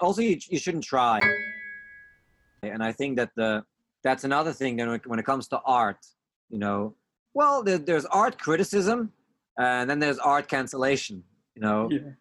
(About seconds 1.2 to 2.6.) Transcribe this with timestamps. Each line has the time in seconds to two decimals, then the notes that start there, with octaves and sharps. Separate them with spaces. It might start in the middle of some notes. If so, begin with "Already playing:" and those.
1.21 G#6 B6 C#7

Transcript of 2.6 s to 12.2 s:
And I think that the that's another thing that when it- when it comes to art, you know, well, there, there's art criticism, and then there's art cancellation. You know, Yeah.